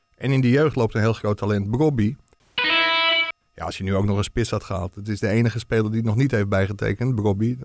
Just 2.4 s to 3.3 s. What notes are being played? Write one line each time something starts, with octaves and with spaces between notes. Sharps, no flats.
B4
D#4
E4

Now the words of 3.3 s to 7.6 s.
Ja, als je nu ook nog een spits had gehaald. Het is de enige speler die het nog niet heeft bijgetekend, Brobby.